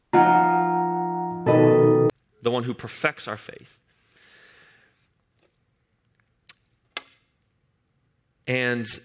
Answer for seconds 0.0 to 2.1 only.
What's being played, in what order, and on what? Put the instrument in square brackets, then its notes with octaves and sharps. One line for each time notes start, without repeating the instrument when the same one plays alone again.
[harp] F3 D#4 F4 [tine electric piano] F#5 A#5
[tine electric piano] B2 D#3 [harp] A4 B4 D#5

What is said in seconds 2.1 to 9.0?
the one who perfects our faith. And